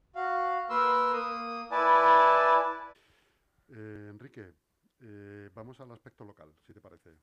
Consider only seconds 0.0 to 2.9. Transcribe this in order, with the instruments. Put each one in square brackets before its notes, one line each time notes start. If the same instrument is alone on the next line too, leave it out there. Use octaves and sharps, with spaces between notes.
[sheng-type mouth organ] F#4 F5
A#3 A#4 B4 C6 E6
A#3 D#6
E4 B4 D5 G#5 A5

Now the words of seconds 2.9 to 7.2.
Enrique, eh, vamos al aspecto local, si te parece.